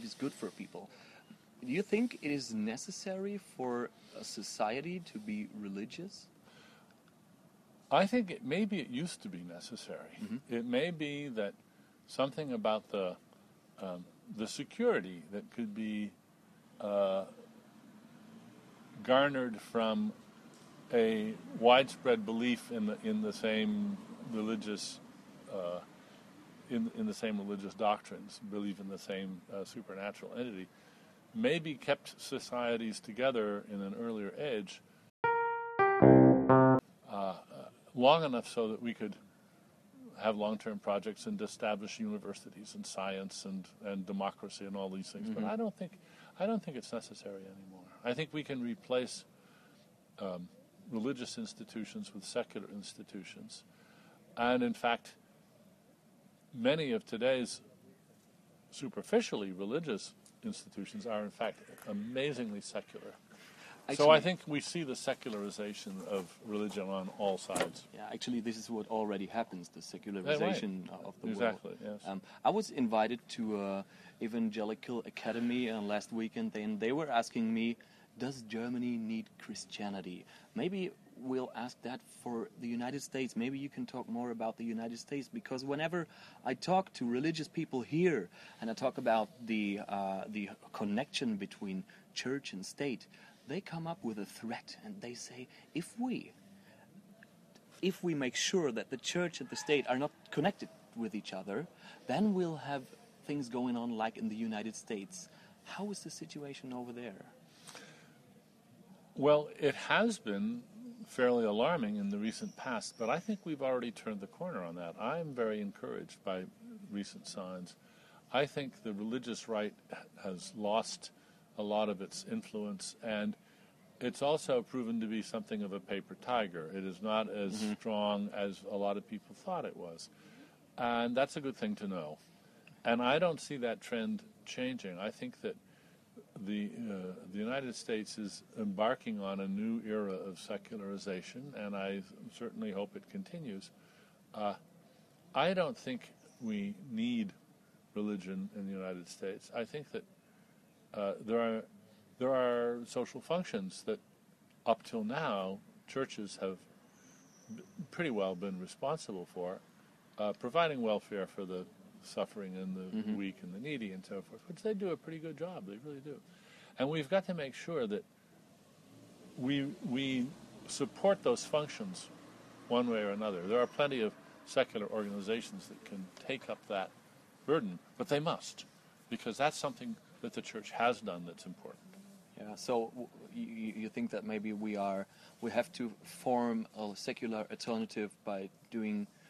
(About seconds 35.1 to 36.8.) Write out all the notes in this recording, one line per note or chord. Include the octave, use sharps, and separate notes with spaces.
A#4
G4
C2
C3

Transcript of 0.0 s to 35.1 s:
is good for people. Do you think it is necessary for a society to be religious? I think it, maybe it used to be necessary. It may be that something about the um, the security that could be uh, garnered from a widespread belief in the in the same religious uh, in in the same religious doctrines, belief in the same uh, supernatural entity, maybe kept societies together in an earlier age